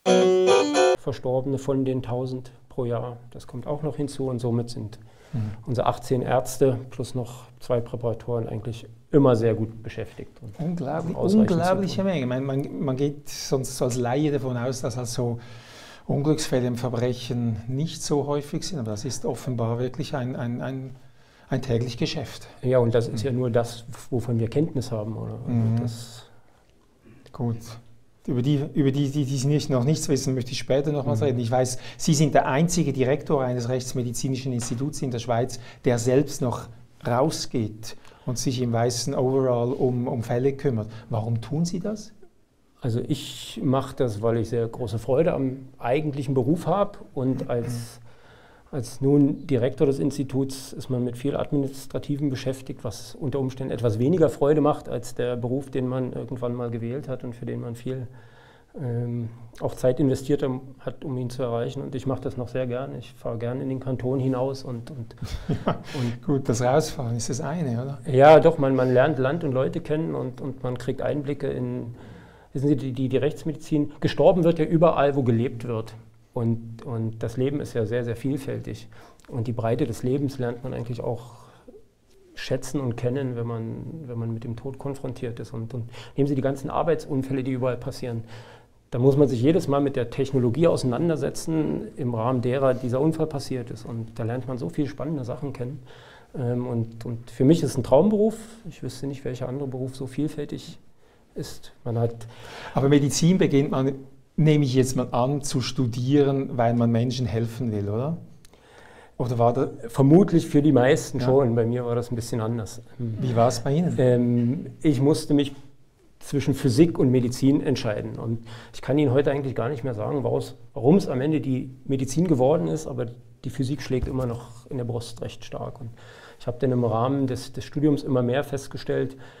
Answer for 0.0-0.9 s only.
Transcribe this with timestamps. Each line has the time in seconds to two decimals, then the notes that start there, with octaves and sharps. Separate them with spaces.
0.06 F#3 B3 D#4 A#4 C#5
0.21 F#3
0.47 B3 D#4 G4 G#4 A#4 B4
0.59 D4
0.74 F#4 A4 B4 C5 D5 F5